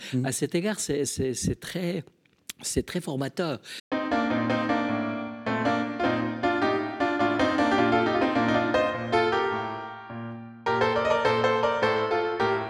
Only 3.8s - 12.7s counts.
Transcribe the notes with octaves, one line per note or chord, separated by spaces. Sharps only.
C4 D#4
A#3 D4
A#2 C4 D#4
C4 D#4
A#3 D4
A2
A#2 A3 C4
A#3 D4
F4
A#2 C4 D#4
D4 F4
A2 D#4 G4
D4 F4
A2 D4 F4
C4 D#4
A#3 D4
G4
A#2 D4 F4
F4 A4
D#4 G4
F4
C4 D#4
A#2 A#3 D4
D#4
D4 F4
C5 D#5
A#2
F4 A4
G4 A#4
A2
A#2
A#2 G4 A#4
A4 C5
A#4 D5
D#5
A#4 D5
A#2 A4 C5
A4 C5
A#4 D5
A2 A4 C5
F4 A4
A2 G4 A#4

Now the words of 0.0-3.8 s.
Mm. À cet égard, c'est très c'est très formateur.